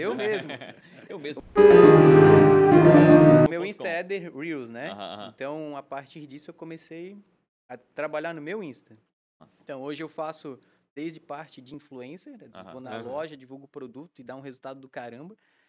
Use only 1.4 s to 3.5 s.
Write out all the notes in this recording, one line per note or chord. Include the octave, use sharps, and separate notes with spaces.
G3 G#4
F3
D#3
D3 G4
C3
G#2
G#2
D3
D#3 F4
F3 D#4
F3 D4
D#4
D#3
D3
B2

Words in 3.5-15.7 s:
O meu Insta é The Reels, né? Então, a partir disso, eu comecei a trabalhar no meu Insta. Nossa. Então, hoje eu faço desde parte de influencer, né? vou na loja, divulgo o produto e dá um resultado do caramba,